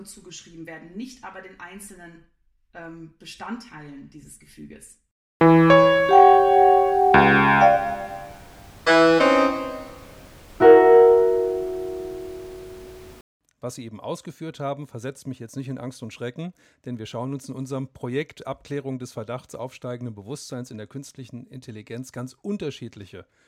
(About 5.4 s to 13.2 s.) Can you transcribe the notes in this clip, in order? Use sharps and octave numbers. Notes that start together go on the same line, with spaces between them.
E3
C#5
G4 F#5 G5
C#2
D5 F5 G5
E3
C4 C#4 D#4
E4 F#4 A#4 F#5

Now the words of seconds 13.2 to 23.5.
Was Sie eben ausgeführt haben, versetzt mich jetzt nicht in Angst und Schrecken, denn wir schauen uns in unserem Projekt Abklärung des Verdachts aufsteigenden Bewusstseins in der künstlichen Intelligenz ganz unterschiedliche